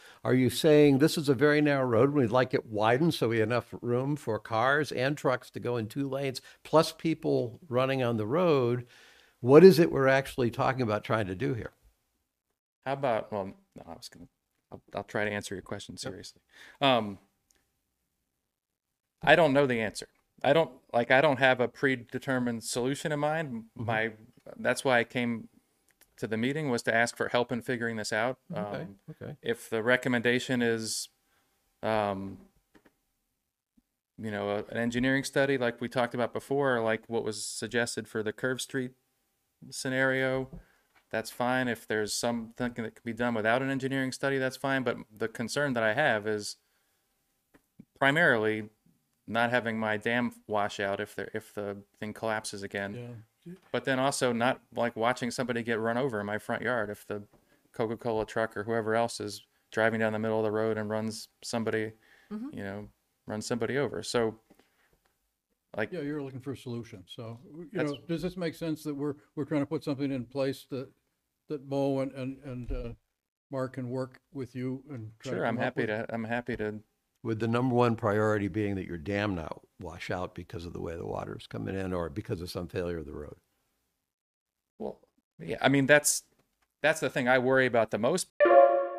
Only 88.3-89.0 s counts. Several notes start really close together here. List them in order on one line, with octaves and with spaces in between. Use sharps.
D5 F4 C#5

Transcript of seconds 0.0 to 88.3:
Are you saying this is a very narrow road, and we'd like it widened so we have enough room for cars and trucks to go in two lanes, plus people running on the road? What is it we're actually talking about trying to do here? How about, well, no, I was gonna, I'll, I'll try to answer your question seriously. Um, I don't know the answer. I don't, like, I don't have a predetermined solution in mind. My, that's why I came to the meeting was to ask for help in figuring this out. Okay, Um, okay. if the recommendation is, um, you know, a- an engineering study like we talked about before, like what was suggested for the Curve Street scenario, that's fine. If there's something that can be done without an engineering study, that's fine. But the concern that I have is primarily not having my dam wash out if the if the thing collapses again. Yeah. But then also not like watching somebody get run over in my front yard if the Coca-Cola truck or whoever else is driving down the middle of the road and runs somebody, mm-hmm. you know, runs somebody over. So like Yeah, you're looking for a solution. So, you That's- know, does this make sense that we're, we're trying to put something in place that, that Mo and, and, and, uh, Mark can work with you and try to sure, I'm come up happy with- to I'm happy to With the number one priority being that your dam not wash out because of the way the water water's coming in or because of some failure of the road. Well, yeah, I mean that's that's the thing I worry about the most.